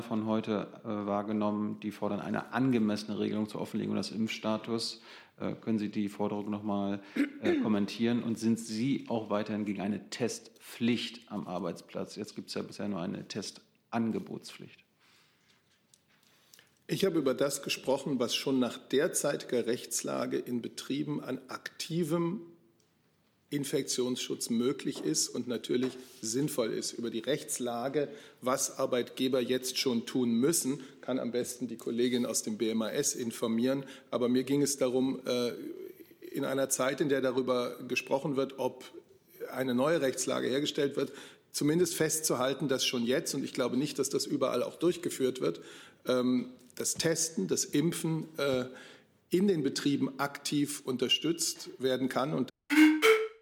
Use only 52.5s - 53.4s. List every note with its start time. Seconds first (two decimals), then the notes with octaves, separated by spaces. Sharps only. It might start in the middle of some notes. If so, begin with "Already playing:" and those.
52.71 D4
52.75 D#4
53.03 A4